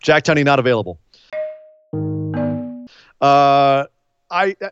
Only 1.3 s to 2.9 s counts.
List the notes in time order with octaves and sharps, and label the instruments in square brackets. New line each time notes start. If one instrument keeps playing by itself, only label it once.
[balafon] D#5
[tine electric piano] G#2 D#3
[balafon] B3 D5